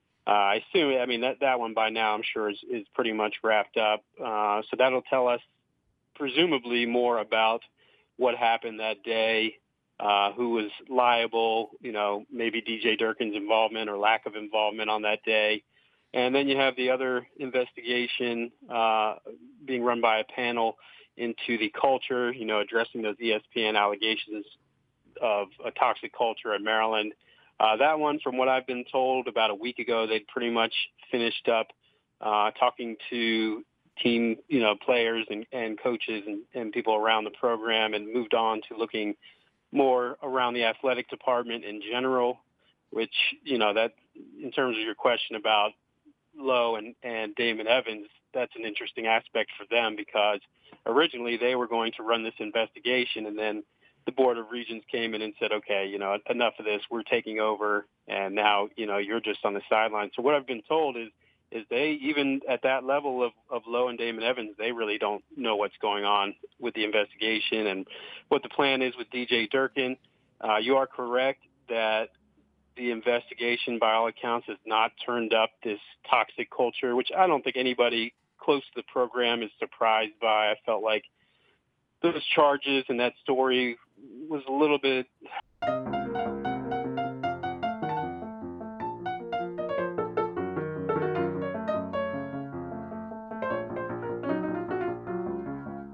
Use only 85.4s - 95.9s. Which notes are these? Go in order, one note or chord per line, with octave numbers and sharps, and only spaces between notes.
F5
C3 D#5
C#2
F5
A#3
F#5
F5
C#2
C3 F#5
A#3
F#5
C3
F5
C3
F2 F5
F2 F#5
A3 F5
D#3 F#5
A5
F2 F#5
A3
F2
A3
A#1 A5
F3
F#5
A#3
F5
F3
A#3 D#5
C#5
F3 C5
A#1 A4
F3 A4
F#2 F#4
D#3
F#2
A4
D#3
F#4
F#2 F4
F#2
C#5
A3
D#5
F#2
A3 C#5
C#3
C#3
F2
A3
A3
A3
A3
C5
A#1 C#5
A#1
C5
A#1
A#4
A#1
C#4
F#3 D#4
D#4
A#1
F4
A#1 F#4
F4
A#1
F#3 F4
C#2
C#3
C#2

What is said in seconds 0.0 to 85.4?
Uh, I assume, I mean, that, that one by now I'm sure is, is pretty much wrapped up. Uh, so that'll tell us presumably more about what happened that day, uh, who was liable, you know, maybe DJ Durkin's involvement or lack of involvement on that day. And then you have the other investigation uh, being run by a panel into the culture, you know, addressing those ESPN allegations of a toxic culture at Maryland. Uh, that one, from what I've been told, about a week ago, they'd pretty much finished up uh, talking to team, you know, players and, and coaches and, and people around the program and moved on to looking more around the athletic department in general, which, you know, that in terms of your question about Loh and, and Damon Evans, that's an interesting aspect for them because originally they were going to run this investigation and then the board of regents came in and said, okay, you know, enough of this. We're taking over and now, you know, you're just on the sidelines. So what I've been told is is they even at that level of, of Loh and Damon Evans, they really don't know what's going on with the investigation and what the plan is with DJ Durkin. Uh, you are correct that the investigation, by all accounts, has not turned up this toxic culture, which I don't think anybody close to the program is surprised by. I felt like those charges and that story was a little bit